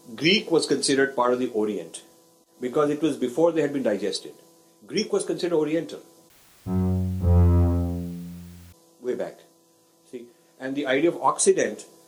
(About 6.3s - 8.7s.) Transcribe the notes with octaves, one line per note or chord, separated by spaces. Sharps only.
F#2
F2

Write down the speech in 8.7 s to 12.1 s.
way back. See, and the idea of Occident